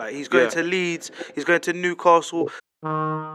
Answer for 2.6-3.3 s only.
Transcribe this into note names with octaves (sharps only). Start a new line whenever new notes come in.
D#3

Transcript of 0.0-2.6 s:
Like he's going Yeah. to Leeds. He's going to Newcastle.